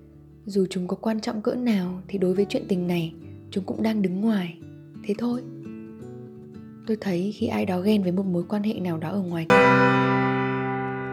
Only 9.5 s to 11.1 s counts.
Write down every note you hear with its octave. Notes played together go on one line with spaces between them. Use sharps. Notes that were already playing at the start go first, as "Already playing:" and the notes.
Already playing: C3 G3 B4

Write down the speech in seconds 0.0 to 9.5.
Dù chúng có quan trọng cỡ nào thì đối với chuyện tình này chúng cũng đang đứng ngoài. Thế thôi. Tôi thấy khi ai đó ghen với một mối quan hệ nào đó ở ngoài